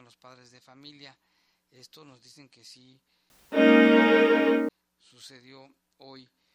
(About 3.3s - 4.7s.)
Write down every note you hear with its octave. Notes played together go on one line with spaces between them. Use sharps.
G#3 A#3 C#4 D#4 A#4